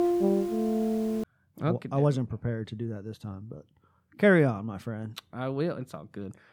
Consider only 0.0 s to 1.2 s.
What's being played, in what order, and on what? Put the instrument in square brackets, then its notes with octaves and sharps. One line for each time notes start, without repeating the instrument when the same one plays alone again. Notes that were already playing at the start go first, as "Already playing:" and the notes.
Already playing: [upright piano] F4
[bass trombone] G3
A3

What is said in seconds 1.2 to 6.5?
Well, Okay, I wasn't prepared to do that this time, but carry on, my friend. I will. It's all good.